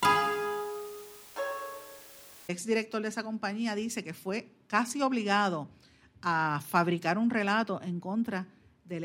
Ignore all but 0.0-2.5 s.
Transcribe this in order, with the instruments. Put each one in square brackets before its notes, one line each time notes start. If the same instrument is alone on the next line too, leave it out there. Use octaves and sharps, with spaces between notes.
[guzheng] G#4 F5 [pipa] B5
[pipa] D#3 A4 C#5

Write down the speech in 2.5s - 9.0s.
exdirector de esa compañía dice que fue casi obligado a fabricar un relato en contra del